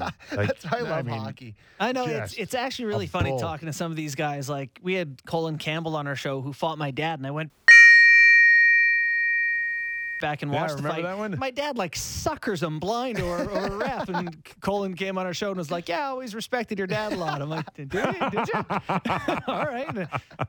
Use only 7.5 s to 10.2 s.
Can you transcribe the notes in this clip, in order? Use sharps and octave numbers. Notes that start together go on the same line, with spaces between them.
A#6 D7